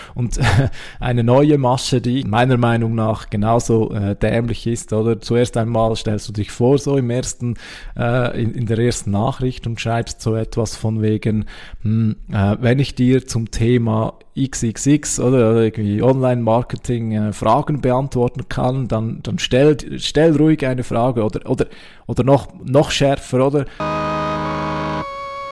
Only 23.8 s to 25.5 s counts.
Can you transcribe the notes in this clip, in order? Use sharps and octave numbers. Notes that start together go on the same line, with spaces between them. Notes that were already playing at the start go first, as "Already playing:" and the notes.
Already playing: D#2 D#3 G#3 B3 D#5
C#5